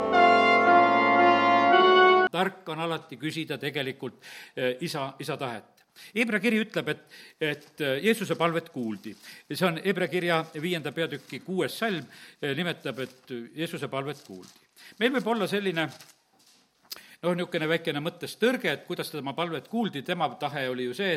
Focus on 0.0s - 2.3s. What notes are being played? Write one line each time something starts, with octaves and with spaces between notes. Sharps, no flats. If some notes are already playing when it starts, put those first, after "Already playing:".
Already playing: G2 E3 A3 C4
F4 F5
A2 F3 A#3 C#4 F4 F5
F4 F5
G#2 F3 A3 F#4 F#5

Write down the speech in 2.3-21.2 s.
tark, on alati küsida tegelikult eh, isa, isa tahet Hebra kiri ütleb, et, et äh, Jeesuse palvet kuuldi. see on Hebra kirja viienda peatüki kuues salm, äh, nimetab, et Jeesuse palvet kuuldi. meil võib olla selline noh, niisugune väikene mõttes tõrge, et kuidas tema palvet kuuldi, tema tahe oli ju see,